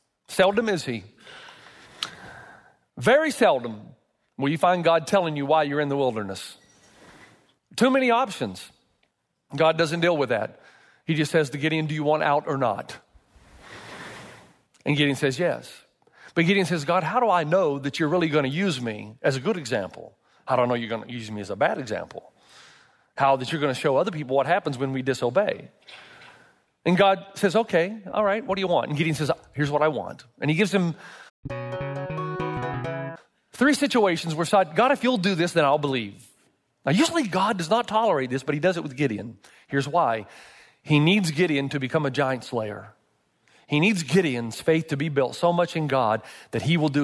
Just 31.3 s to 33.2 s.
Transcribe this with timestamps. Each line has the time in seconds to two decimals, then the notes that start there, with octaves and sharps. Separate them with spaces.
31.45 C#3
31.50 B2 C#4
31.72 F#3
31.80 C#3
31.96 F#3
32.10 D#3
32.17 F#4
32.39 D#3 B3
32.56 B2
32.62 C#3 E3
32.73 B2
32.84 C#3 E3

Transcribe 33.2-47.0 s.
three situations where God, if you'll do this, then I'll believe. Now, usually God does not tolerate this, but he does it with Gideon. Here's why. He needs Gideon to become a giant slayer. He needs Gideon's faith to be built so much in God that he will do